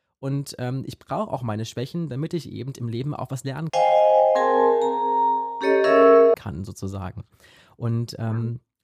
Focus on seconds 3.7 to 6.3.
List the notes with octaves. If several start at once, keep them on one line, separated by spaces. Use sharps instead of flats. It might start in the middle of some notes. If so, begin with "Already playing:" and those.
C5 D#5 F5 G5 G#5
C4 G#4 A#4 G#5 A5
A#5
C#4 G4 A4 C#5 D#5
C#4 G#4 A#4 E5 C#6 E6